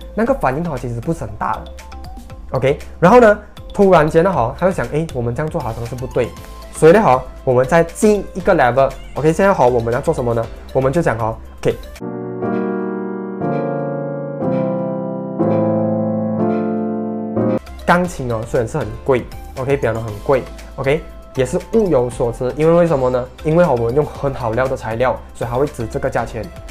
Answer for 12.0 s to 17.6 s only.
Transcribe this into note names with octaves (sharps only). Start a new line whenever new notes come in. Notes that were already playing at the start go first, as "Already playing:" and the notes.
Already playing: B2 F#3 A#3 D4 F#4
G3 A#3 D#4 F#4
D3 F3 A#3 C#4
C3 E3 G3 C4 F4
A2 E3 G#3 C4 F4
F3 A3 D4 F4
A#2 G3 C4 D#4 F#4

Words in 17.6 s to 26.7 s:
钢琴哦，虽然是很贵，OK，表得很贵，OK，也是物有所值，因为为什么呢？因为我们用很好料的材料，所以它会值这个价钱